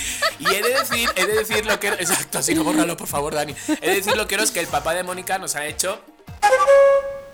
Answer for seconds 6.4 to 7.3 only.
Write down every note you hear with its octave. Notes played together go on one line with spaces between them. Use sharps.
G#5
C5
D6
C#5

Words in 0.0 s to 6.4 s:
Y he de decir, he de decir lo que. Exacto, así no bórralo, por favor, Dani. He de decir lo que es que el papá de Mónica nos ha hecho